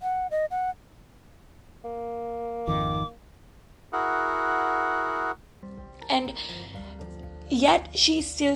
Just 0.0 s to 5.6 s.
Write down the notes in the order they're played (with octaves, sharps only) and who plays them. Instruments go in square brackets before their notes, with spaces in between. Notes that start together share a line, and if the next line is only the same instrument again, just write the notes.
[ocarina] F#5
D#5
F#5
[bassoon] A#3
[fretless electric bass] G#1 F2 D#3 [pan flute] D6
[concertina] E4 F#4 G#4 A#4 F#5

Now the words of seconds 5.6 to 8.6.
And yet she's still